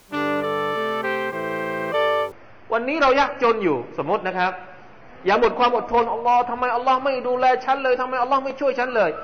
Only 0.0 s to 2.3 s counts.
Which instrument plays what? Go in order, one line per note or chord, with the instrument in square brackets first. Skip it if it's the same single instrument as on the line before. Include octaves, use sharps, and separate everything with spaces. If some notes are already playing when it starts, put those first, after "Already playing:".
[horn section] G2 D3 G3 D4
A4 D5
C3 A3
G4 C5
A2 E3 A3 G4 C5
G2 G3 A4 D5